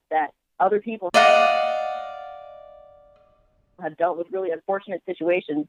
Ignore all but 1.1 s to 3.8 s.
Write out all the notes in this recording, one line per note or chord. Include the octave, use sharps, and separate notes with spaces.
D5 D#5 F5 F#5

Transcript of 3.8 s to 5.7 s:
have dealt with really unfortunate situations